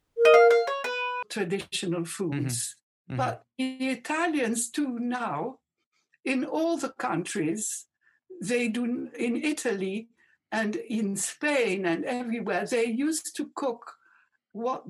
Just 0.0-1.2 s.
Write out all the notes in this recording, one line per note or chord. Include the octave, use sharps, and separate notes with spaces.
A#4
D#5
F5
F5
C#5
B4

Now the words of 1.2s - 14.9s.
traditional foods. Mm-hmm. Mm-hmm. But the Italians too now, in all the countries, they do in Italy and in Spain and everywhere, they used to cook what